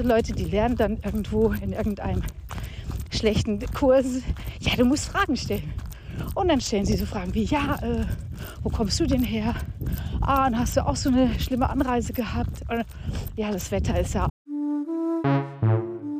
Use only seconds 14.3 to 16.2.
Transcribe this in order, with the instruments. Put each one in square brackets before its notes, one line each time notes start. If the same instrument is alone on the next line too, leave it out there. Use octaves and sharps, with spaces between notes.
[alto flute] D4
E4
[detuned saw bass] C#3
[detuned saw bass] A2 [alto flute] F4
[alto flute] D4